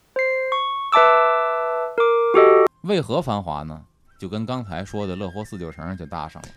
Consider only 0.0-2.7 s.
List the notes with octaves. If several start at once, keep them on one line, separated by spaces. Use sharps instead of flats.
C5 C7
C#6
B4 E5 A5 D6 E6
A#4 D6
F#4 G4 A4 D#5